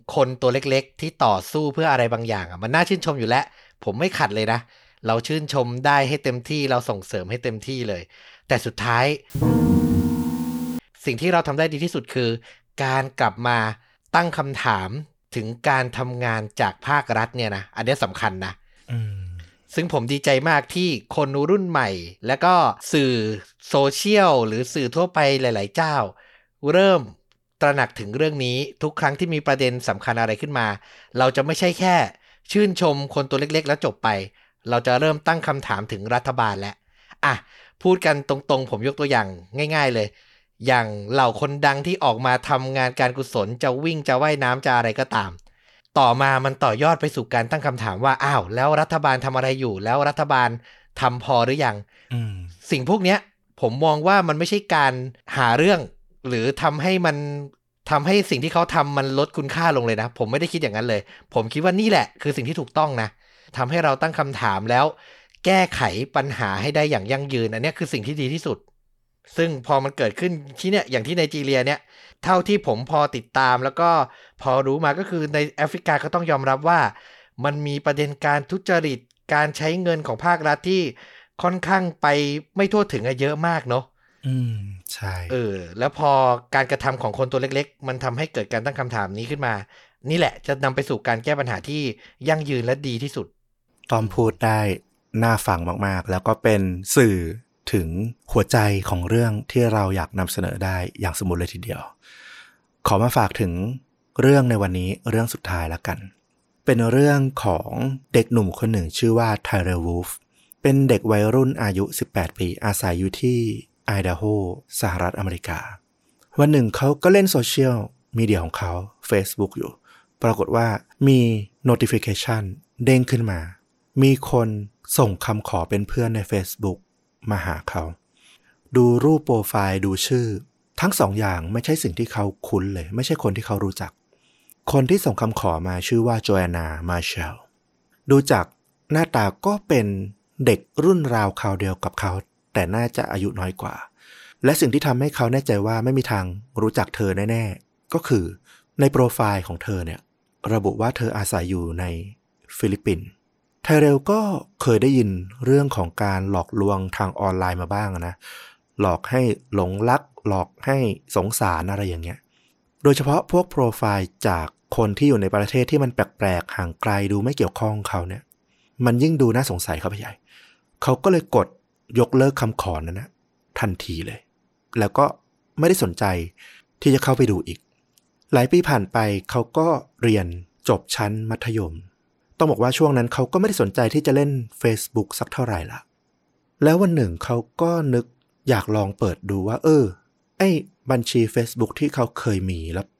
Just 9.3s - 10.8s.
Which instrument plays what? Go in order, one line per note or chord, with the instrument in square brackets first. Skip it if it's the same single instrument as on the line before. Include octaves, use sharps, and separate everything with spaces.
[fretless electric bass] C#3
[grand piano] E2 D#3 A#3 [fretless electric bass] B2
[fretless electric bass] F#2
F#2